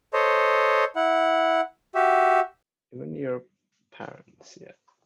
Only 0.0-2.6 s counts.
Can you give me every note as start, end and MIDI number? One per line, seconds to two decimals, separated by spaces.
0.13 0.84 69
0.13 0.84 72
0.13 0.84 73
0.13 0.84 75
0.96 1.61 64
0.96 1.61 78
1.95 2.40 66
1.95 2.40 67
1.95 2.40 76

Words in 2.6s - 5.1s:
even your parents, yeah.